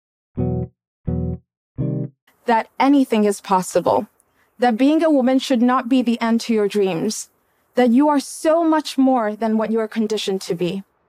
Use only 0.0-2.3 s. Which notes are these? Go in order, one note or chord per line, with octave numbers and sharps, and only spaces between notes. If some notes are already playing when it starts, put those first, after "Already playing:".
E2 B2 F#3 B3
E2 B2 F#3 B3
C3 D#3 G3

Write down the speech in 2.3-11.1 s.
that anything is possible. That being a woman should not be the end to your dreams. That you are so much more than what you are conditioned to be.